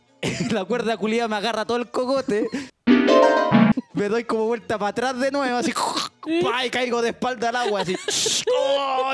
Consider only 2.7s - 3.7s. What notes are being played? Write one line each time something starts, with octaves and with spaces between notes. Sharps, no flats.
A#3 B3 C#4 D4 E4 G4
D#4 A4 C5 D5 E5 C6
F5 A#5 C6 F6 G6
D#5 B5
C#3 E3 G3 A3 A#3